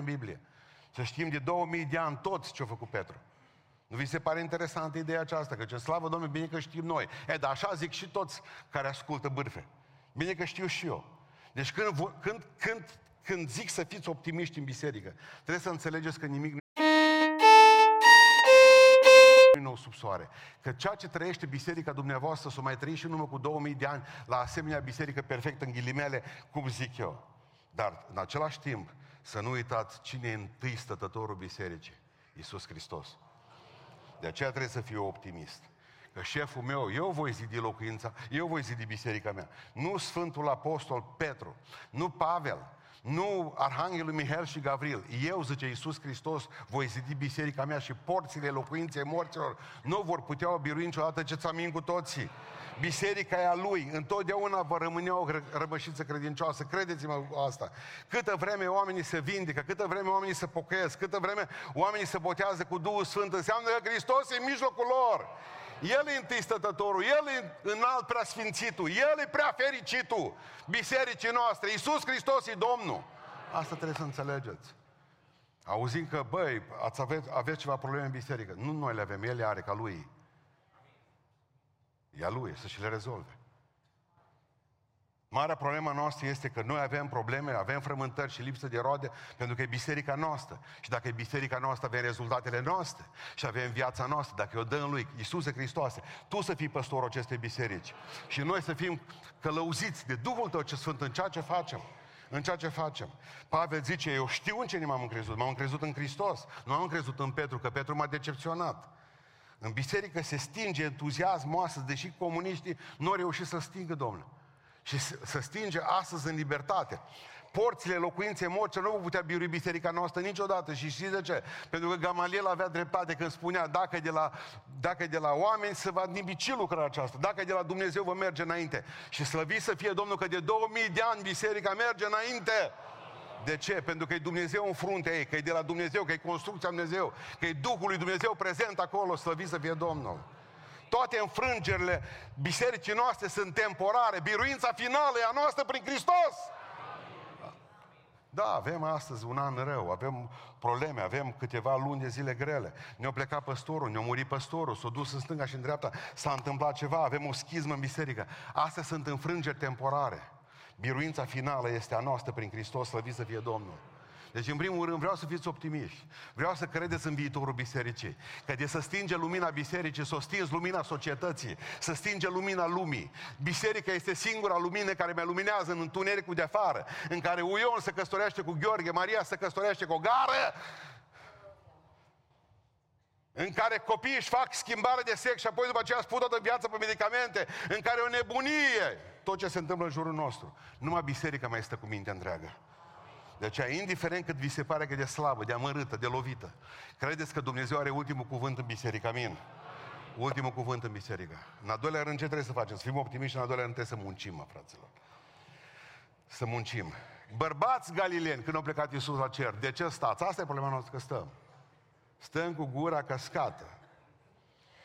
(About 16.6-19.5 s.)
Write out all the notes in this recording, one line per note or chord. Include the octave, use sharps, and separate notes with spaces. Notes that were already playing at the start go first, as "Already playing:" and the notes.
D#4
A4
A#5
C5
C5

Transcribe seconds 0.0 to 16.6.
Biblie. Să știm de 2000 de ani toți ce a făcut Petru. Nu vi se pare interesantă ideea aceasta? Că ce slavă Domnului, bine că știm noi. E, dar așa zic și toți care ascultă bârfe. Bine că știu și eu. Deci când, când, când, când zic să fiți optimiști în biserică, trebuie să înțelegeți că nimic nu